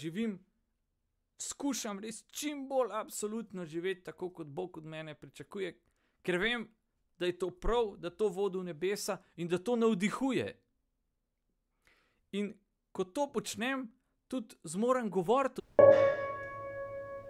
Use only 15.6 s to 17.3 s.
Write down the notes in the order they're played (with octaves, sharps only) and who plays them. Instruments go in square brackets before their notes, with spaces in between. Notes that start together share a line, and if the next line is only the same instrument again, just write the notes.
[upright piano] C#5